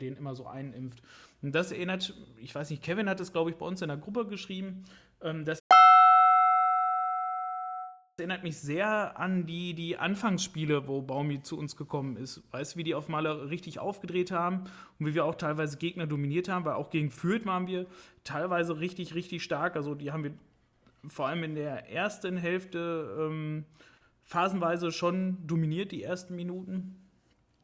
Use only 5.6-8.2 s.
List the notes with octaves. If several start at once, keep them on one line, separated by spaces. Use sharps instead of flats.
F#5 E6